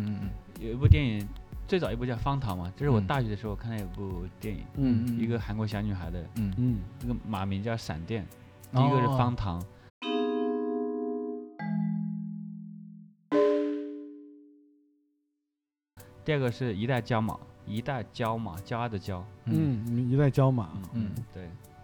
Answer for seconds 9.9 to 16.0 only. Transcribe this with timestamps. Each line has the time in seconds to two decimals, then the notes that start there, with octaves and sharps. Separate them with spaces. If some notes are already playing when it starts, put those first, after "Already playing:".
10.02 B3 C4 D#4 G4 G#4 F5
11.59 E3 G#3
13.32 D4 G#4 D5